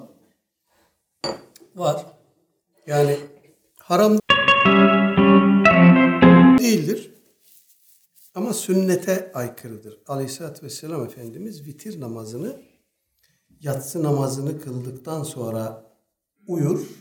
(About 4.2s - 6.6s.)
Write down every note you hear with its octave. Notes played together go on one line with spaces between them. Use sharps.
C#5
C#5
G3 C#4 E5
G3 C#4
E5
F3 C4 C#5
C5
F3 C4 G#4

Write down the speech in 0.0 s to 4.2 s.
mı? Var. Yani haram